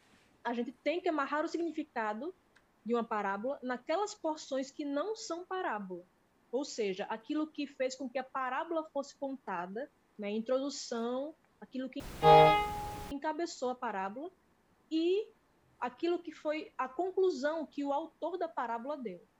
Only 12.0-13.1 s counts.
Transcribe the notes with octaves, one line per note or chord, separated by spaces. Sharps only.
D#3 G#4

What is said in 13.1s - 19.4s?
encabeçou a parábola e aquilo que foi a conclusão que o autor da parábola deu.